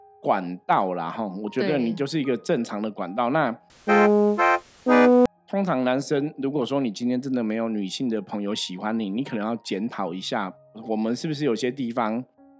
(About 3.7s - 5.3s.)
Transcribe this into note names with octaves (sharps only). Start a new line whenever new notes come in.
G#3 F4 A4 C5 D#5 G5
F4 A4 C5 D#5 G5
B3 D#4 G#4 B4 D5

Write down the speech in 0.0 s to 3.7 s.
管道啦哈。我觉得你就是一个正常的管道。那